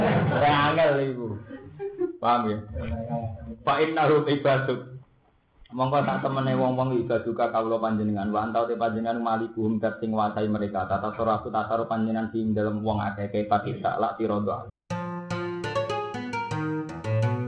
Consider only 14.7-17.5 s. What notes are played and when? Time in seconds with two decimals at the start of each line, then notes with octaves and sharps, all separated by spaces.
14.90 F3
15.30 F3
15.64 D3
15.75 C#5
15.90 G#4
16.14 B3
16.33 A#4
16.51 D#3
16.89 E2
17.04 A2
17.22 B2